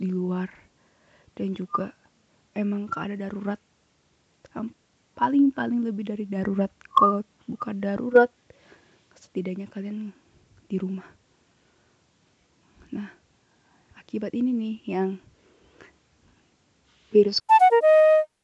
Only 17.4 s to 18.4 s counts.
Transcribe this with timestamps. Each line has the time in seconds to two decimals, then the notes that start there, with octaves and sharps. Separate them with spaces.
17.49 A5
17.60 F#5
17.71 A#4
17.82 D#5